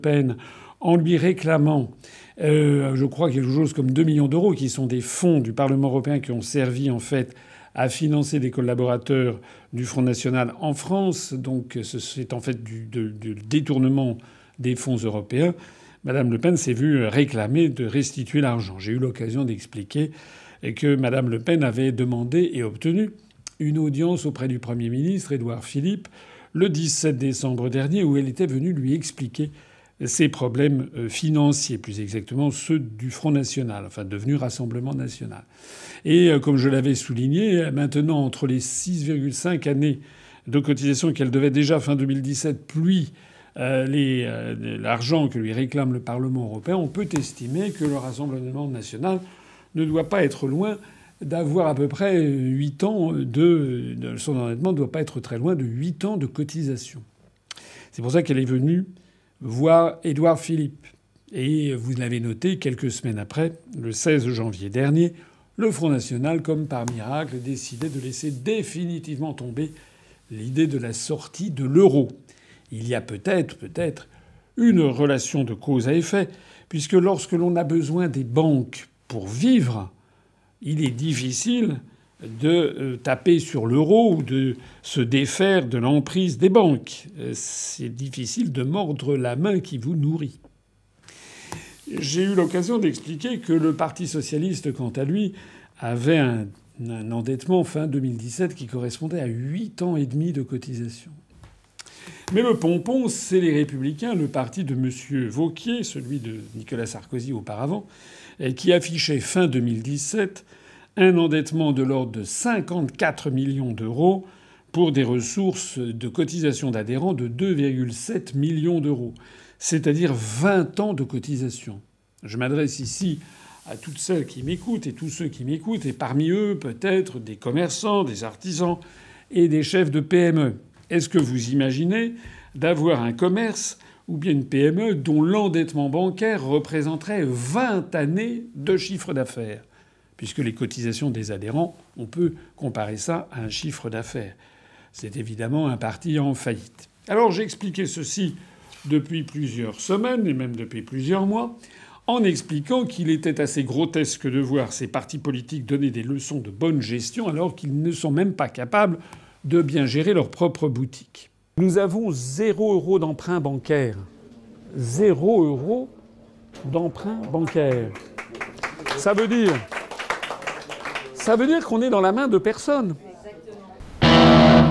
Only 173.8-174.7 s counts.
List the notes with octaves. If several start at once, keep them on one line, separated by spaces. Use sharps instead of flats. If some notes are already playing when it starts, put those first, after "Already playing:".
D#2 E3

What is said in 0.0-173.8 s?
Pen en lui réclamant, euh, je crois, quelque chose comme 2 millions d'euros, qui sont des fonds du Parlement européen qui ont servi en fait à financer des collaborateurs du Front National en France. Donc c'est en fait du, du détournement des fonds européens. Mme Le Pen s'est vue réclamer de restituer l'argent. J'ai eu l'occasion d'expliquer que Mme Le Pen avait demandé et obtenu une audience auprès du Premier ministre Édouard Philippe le 17 décembre dernier où elle était venue lui expliquer ses problèmes euh, financiers, plus exactement ceux du Front National, enfin devenu Rassemblement National. Et euh, comme je l'avais souligné, maintenant entre les 6,5 années de cotisation qu'elle devait déjà fin 2017, puis euh, euh, l'argent que lui réclame le Parlement européen, on peut estimer que le Rassemblement national ne doit pas être loin d'avoir à peu près 8 ans de, son endettement ne doit pas être très loin de 8 ans de cotisation. C'est pour ça qu'elle est venue voir Édouard Philippe. Et vous l'avez noté, quelques semaines après, le 16 janvier dernier, le Front National, comme par miracle, décidait de laisser définitivement tomber l'idée de la sortie de l'euro il y a peut-être, une relation de cause à effet, puisque lorsque l'on a besoin des banques pour vivre, il est difficile de euh, taper sur l'euro ou de se défaire de l'emprise des banques. Euh, c'est difficile de mordre la main qui vous nourrit. J'ai eu l'occasion d'expliquer que le Parti socialiste, quant à lui, avait un, un endettement fin 2017 qui correspondait à huit ans et demi de cotisation. Mais le pompon, c'est les Républicains, le parti de M. Vauquier, celui de Nicolas Sarkozy auparavant, qui affichait fin 2017 un endettement de l'ordre de 54 millions d'euros pour des ressources de cotisation d'adhérents de 2,7 millions d'euros, c'est-à-dire 20 ans de cotisation. Je m'adresse ici à toutes celles qui m'écoutent et tous ceux qui m'écoutent, et parmi eux peut-être des commerçants, des artisans, et des chefs de PME. Est-ce que vous imaginez d'avoir un commerce ou bien une PME dont l'endettement bancaire représenterait 20 années de chiffre d'affaires? Puisque les cotisations des adhérents, on peut comparer ça à un chiffre d'affaires. C'est évidemment un parti en faillite. Alors j'ai expliqué ceci depuis plusieurs semaines et même depuis plusieurs mois en expliquant qu'il était assez grotesque de voir ces partis politiques donner des leçons de bonne gestion alors qu'ils ne sont même pas capables de bien gérer leur propre boutique. Nous avons zéro euro d'emprunt bancaire. Zéro euro d'emprunt bancaire. Ça veut dire. Ça veut dire qu'on est dans la main de personne.